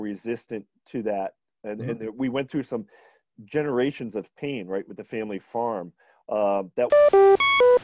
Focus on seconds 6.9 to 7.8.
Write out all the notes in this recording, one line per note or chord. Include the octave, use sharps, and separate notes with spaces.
D5
G4
C#6
B4